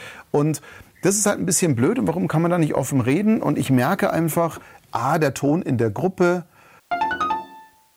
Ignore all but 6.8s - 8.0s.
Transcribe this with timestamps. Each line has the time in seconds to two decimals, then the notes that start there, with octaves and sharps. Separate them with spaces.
6.91 F5
7.01 A5
7.11 F#6
7.20 D#6
7.30 A5